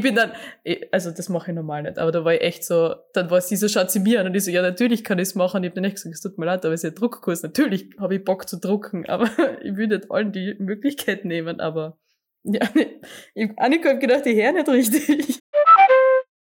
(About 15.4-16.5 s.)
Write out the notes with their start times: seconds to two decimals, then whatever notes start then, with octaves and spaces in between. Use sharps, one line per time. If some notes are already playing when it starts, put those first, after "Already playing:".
15.54 D5
15.66 E6
15.77 G5
15.89 C5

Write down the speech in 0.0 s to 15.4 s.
bin dann, also das mache ich normal nicht, aber da war ich echt so, dann war sie so, schaut sie mir an und ich so, ja, natürlich kann ich es machen. Ich habe dann echt gesagt, es tut mir leid, aber es ist ja Druckkurs. Natürlich habe ich Bock zu drucken, aber ich will nicht allen die Möglichkeit nehmen, aber ja, nee. Annika hat gedacht, die her nicht richtig.